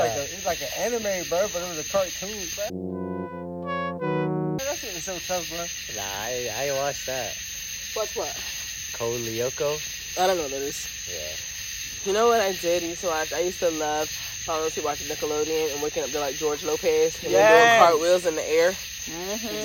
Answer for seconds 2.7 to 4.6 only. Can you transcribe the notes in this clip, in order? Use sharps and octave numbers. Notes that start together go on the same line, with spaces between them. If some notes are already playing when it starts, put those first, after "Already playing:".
Already playing: F#2 F3
B4
F2 F3
C#5
D#2 D#3 F#3 B4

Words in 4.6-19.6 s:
That shit is so tough, bro. Nah, I, I ain't watched that. What's what? Code Lyoko? I don't know what that is. Yeah. You know what I did used to watch? I used to love following those people watching Nickelodeon and waking up to like George Lopez and then Yes. doing cartwheels in the air. Mm-hmm.